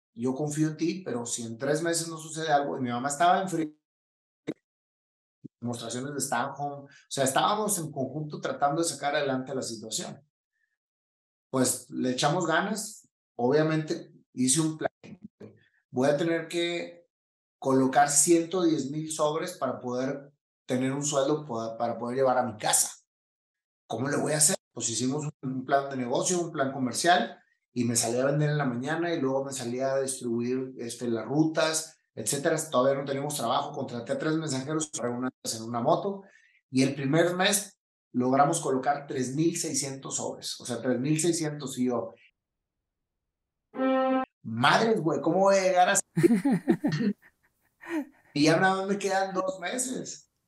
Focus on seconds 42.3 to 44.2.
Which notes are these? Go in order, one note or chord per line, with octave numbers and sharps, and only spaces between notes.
C4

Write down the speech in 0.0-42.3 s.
Yo confío en ti, pero si en tres meses no sucede algo, y mi mamá estaba en frío, demostraciones de Stanhome, o sea, estábamos en conjunto tratando de sacar adelante la situación. Pues le echamos ganas, obviamente hice un plan voy a tener que colocar 110 mil sobres para poder tener un sueldo para poder llevar a mi casa. ¿Cómo le voy a hacer? Pues hicimos un plan de negocio, un plan comercial y me salía a vender en la mañana y luego me salía a distribuir este, las rutas, etcétera. Todavía no teníamos trabajo, contraté a tres mensajeros para una en una moto y el primer mes logramos colocar 3.600 sobres, o sea, 3.600 y yo,